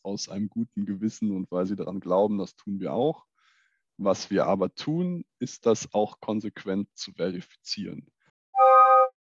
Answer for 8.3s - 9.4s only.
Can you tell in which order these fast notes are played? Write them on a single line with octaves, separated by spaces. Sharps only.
G5 C5 D#6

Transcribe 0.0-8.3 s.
aus einem guten Gewissen und weil sie daran glauben, das tun wir auch. Was wir aber tun, ist das auch konsequent zu verifizieren.